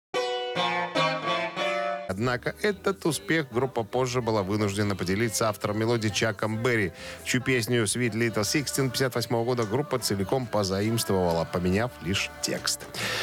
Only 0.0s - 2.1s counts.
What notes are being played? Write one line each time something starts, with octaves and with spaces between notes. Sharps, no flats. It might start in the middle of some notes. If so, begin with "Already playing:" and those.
F#4 B4
A#2 F3
D#3 C4 D#4
A2 F3
F#3 F4 D5